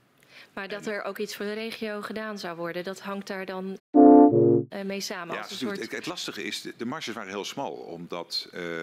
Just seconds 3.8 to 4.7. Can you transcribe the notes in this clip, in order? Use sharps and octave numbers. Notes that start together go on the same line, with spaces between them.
C4 D4 F4 A4
A#2 C#3